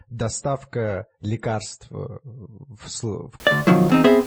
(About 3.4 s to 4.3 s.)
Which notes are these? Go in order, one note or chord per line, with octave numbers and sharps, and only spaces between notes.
D2 D5
B2 D#3 F3 F#3
E2 C4 D#4
B3 C4 G#4 C5 E5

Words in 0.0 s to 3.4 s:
доставка лекарств в, в